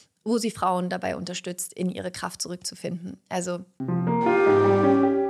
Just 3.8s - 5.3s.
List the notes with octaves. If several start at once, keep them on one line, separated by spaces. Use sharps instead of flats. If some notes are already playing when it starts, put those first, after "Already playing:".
Already playing: C3
F3
A#3
F4 G4
G#2
G3
C#4
G4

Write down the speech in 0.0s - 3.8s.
wo sie Frauen dabei unterstützt, in ihre Kraft zurückzufinden. Also